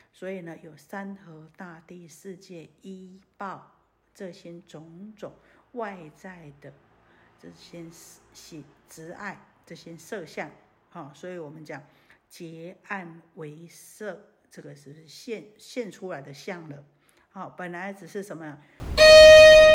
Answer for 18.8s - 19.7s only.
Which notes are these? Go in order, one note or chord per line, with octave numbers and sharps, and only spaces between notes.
D#5